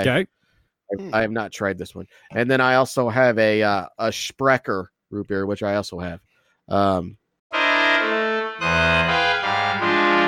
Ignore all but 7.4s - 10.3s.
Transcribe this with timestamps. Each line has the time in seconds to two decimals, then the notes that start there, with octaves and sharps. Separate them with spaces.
7.53 D4 E4 A#4 C5 D#5
8.00 A3
8.61 E2 C5 D#6 F#6
9.08 G#4 B4 F5 G5
9.42 G#2 G3 F5
9.80 F3 G#3 D4 F4